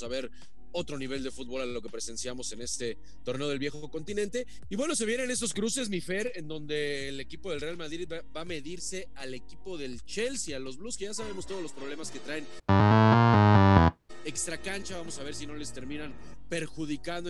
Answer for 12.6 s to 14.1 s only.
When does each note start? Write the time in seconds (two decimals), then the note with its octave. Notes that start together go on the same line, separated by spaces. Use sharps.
12.69 G2
12.80 G#2
12.91 A2
13.12 A#2
13.33 G#2
13.55 G2
13.76 E2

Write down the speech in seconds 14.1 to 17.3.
extra cancha. Vamos a ver si no les terminan perjudicando